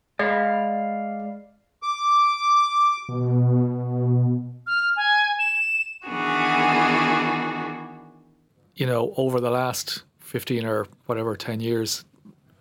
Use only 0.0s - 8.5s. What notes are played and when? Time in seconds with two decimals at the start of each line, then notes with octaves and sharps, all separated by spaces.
0.19 G#3 D5 F5 B5
1.83 D6
3.09 B2
4.67 F6
4.97 G#5
5.39 E7
6.07 D#3 E3 B3 D4 F#4 G#4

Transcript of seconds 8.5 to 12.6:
you know over the last fifteen or whatever ten years,